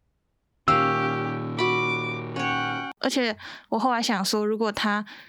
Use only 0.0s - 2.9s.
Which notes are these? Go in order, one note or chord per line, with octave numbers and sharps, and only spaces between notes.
A#2 D#3 C#4 G4 F5 E6
F#4 B5 D6
C#4 C#5 F#5 G5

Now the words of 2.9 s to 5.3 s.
而且我后来想说，如果她